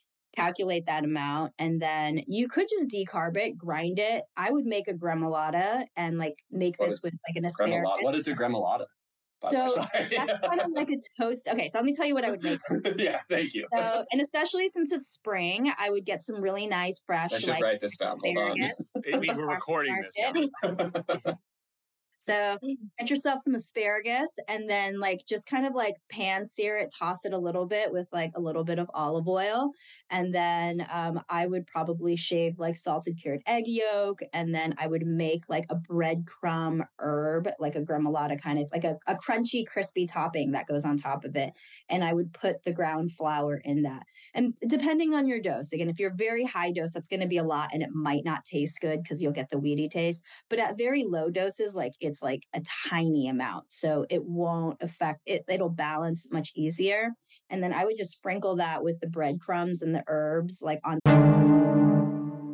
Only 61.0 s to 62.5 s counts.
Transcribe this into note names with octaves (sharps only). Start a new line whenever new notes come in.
D3 D#3 G#3 D4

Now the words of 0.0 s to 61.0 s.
calculate that amount, and then you could just decarb it, grind it. I would make a gremolata and like make what this with like an asparagus. What is a gremolata? So that's kind of like a toast. Okay, so let me tell you what I would make. yeah, thank you. So, and especially since it's spring, I would get some really nice fresh. I should like, write this down. Hold on. I mean, we're recording this. So get yourself some asparagus and then like just kind of like pan sear it, toss it a little bit with like a little bit of olive oil. And then um, I would probably shave like salted cured egg yolk. And then I would make like a breadcrumb herb, like a gremolata kind of like a, a crunchy, crispy topping that goes on top of it. And I would put the ground flower in that. And depending on your dose, again, if you're very high dose, that's going to be a lot and it might not taste good because you'll get the weedy taste. But at very low doses, like it's like a tiny amount. So it won't affect it, it'll balance much easier. And then I would just sprinkle that with the breadcrumbs and the herbs, like on